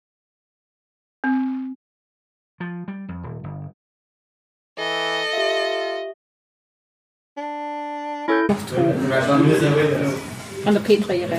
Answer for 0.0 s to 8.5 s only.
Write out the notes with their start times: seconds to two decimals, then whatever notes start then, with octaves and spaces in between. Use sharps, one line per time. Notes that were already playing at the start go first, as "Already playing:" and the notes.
1.24 C4
2.60 F3
2.88 G3
3.09 F2
3.23 D#1
3.44 G1
4.78 E3 A4 D#5
5.33 F4 G4 E5
7.37 D4
8.28 C#4 E4 A4 G6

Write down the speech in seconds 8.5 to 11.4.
noch trugen. An der Petra ihre.